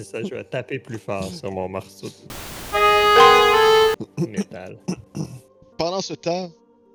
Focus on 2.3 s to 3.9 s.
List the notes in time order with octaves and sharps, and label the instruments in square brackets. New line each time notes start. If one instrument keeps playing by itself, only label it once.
[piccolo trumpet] G#4 [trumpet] D#5
[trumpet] B3 [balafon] A#4 G5 C6
[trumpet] A4